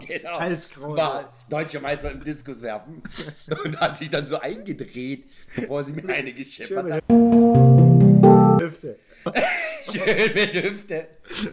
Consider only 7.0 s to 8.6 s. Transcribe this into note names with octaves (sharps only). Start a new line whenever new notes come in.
A#3
A#3
C3
E3
G3
A#3 G4 A4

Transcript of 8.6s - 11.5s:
Hüfte. Schön mit Hüfte.